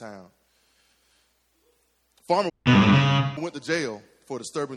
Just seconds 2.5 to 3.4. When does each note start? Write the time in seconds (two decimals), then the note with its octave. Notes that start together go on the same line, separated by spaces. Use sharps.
2.67 B2
2.73 G2
2.80 A2
2.86 G2
2.92 C#3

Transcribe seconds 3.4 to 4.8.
went to jail for disturbing